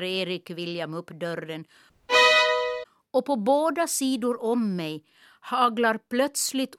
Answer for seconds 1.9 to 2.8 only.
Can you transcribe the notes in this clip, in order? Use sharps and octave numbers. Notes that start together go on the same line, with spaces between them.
B4 D#5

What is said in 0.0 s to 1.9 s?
Erik William upp dörren